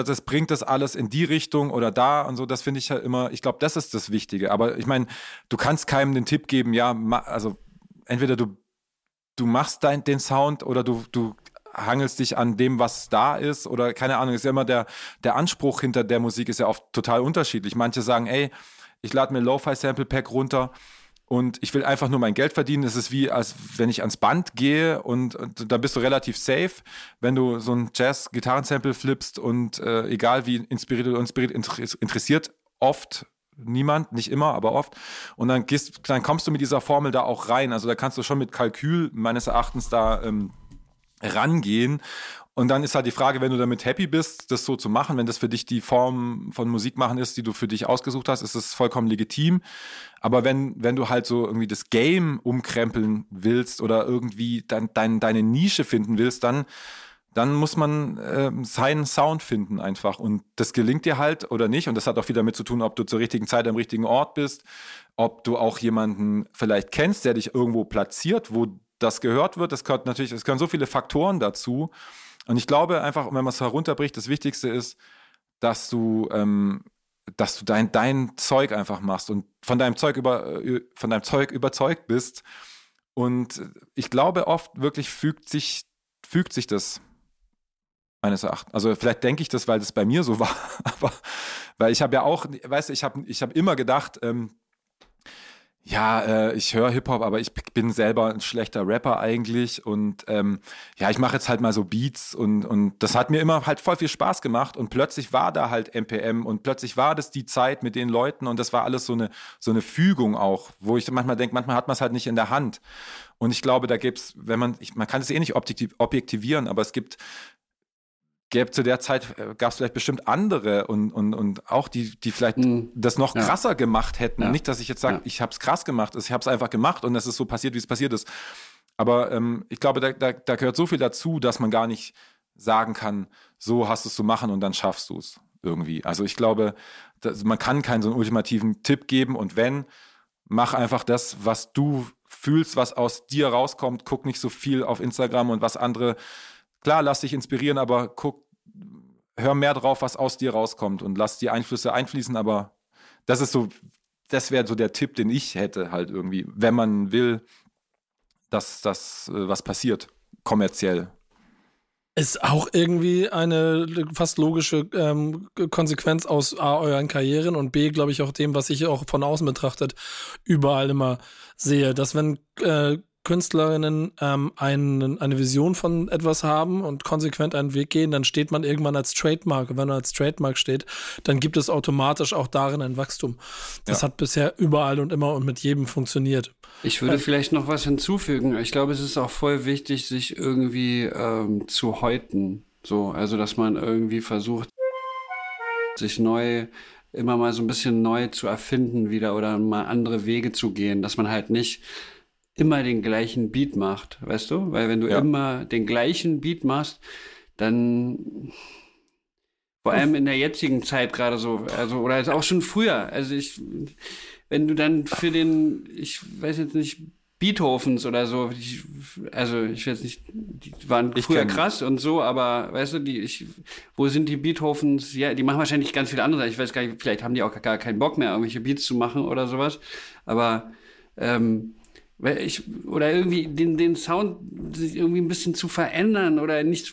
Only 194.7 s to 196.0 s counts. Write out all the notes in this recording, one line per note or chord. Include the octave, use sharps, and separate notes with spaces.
C5
C6
F#5
A#4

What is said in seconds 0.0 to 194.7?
das bringt das alles in die Richtung oder da und so, das finde ich halt immer, ich glaube, das ist das Wichtige. Aber ich meine, du kannst keinem den Tipp geben, ja, also entweder du, du machst dein, den Sound oder du, du hangelst dich an dem, was da ist oder keine Ahnung, ist ja immer der, der Anspruch hinter der Musik ist ja oft total unterschiedlich. Manche sagen, ey, ich lade mir Lo-Fi Sample Pack runter und ich will einfach nur mein Geld verdienen. Es ist wie, als wenn ich ans Band gehe und, und da bist du relativ safe, wenn du so ein Jazz-Gitarrensample flippst und äh, egal wie inspiriert oder inspiriert interessiert oft niemand, nicht immer, aber oft. Und dann gehst, dann kommst du mit dieser Formel da auch rein. Also da kannst du schon mit Kalkül meines Erachtens da ähm, rangehen. Und dann ist halt die Frage, wenn du damit happy bist, das so zu machen, wenn das für dich die Form von Musik machen ist, die du für dich ausgesucht hast, ist das vollkommen legitim. Aber wenn, wenn du halt so irgendwie das Game umkrempeln willst oder irgendwie dein, dein, deine Nische finden willst, dann, dann muss man äh, seinen Sound finden einfach. Und das gelingt dir halt oder nicht. Und das hat auch viel damit zu tun, ob du zur richtigen Zeit am richtigen Ort bist, ob du auch jemanden vielleicht kennst, der dich irgendwo platziert, wo das gehört wird. Das gehört natürlich, es gehören so viele Faktoren dazu. Und ich glaube einfach, wenn man es herunterbricht, das Wichtigste ist, dass du, ähm, dass du dein, dein Zeug einfach machst und von deinem Zeug über, äh, von deinem Zeug überzeugt bist. Und ich glaube, oft wirklich fügt sich, fügt sich das meines Erachtens. Also vielleicht denke ich das, weil das bei mir so war, aber weil ich habe ja auch, weißt du, ich habe ich hab immer gedacht, ähm, ja, äh, ich höre Hip-Hop, aber ich bin selber ein schlechter Rapper eigentlich. Und ähm, ja, ich mache jetzt halt mal so Beats und, und das hat mir immer halt voll viel Spaß gemacht. Und plötzlich war da halt MPM und plötzlich war das die Zeit mit den Leuten und das war alles so eine, so eine Fügung auch, wo ich manchmal denke, manchmal hat man es halt nicht in der Hand. Und ich glaube, da gibt's, wenn man, ich, man kann es eh nicht objektiv, objektivieren, aber es gibt gäbe zu der Zeit, äh, gab es vielleicht bestimmt andere und, und, und auch die, die vielleicht mhm. das noch ja. krasser gemacht hätten. Ja. Nicht, dass ich jetzt sage, ja. ich habe es krass gemacht, ich habe es einfach gemacht und es ist so passiert, wie es passiert ist. Aber ähm, ich glaube, da, da, da gehört so viel dazu, dass man gar nicht sagen kann, so hast du es zu machen und dann schaffst du es irgendwie. Also ich glaube, dass, man kann keinen so einen ultimativen Tipp geben und wenn, mach einfach das, was du fühlst, was aus dir rauskommt. Guck nicht so viel auf Instagram und was andere klar, lass dich inspirieren, aber guck, hör mehr drauf, was aus dir rauskommt und lass die Einflüsse einfließen, aber das ist so, das wäre so der Tipp, den ich hätte halt irgendwie, wenn man will, dass das äh, was passiert, kommerziell. Ist auch irgendwie eine fast logische ähm, Konsequenz aus A, euren Karrieren und B, glaube ich, auch dem, was ich auch von außen betrachtet überall immer sehe, dass wenn äh, Künstlerinnen ähm, einen, eine Vision von etwas haben und konsequent einen Weg gehen, dann steht man irgendwann als Trademark. Und wenn man als Trademark steht, dann gibt es automatisch auch darin ein Wachstum. Das ja. hat bisher überall und immer und mit jedem funktioniert. Ich würde also, vielleicht noch was hinzufügen. Ich glaube, es ist auch voll wichtig, sich irgendwie ähm, zu häuten. So, also dass man irgendwie versucht,